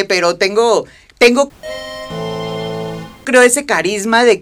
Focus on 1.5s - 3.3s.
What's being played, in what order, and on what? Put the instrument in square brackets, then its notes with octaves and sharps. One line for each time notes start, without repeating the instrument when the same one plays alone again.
[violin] C4 C6 [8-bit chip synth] D#5
[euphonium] A2 [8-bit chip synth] E3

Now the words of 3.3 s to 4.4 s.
creo ese carisma de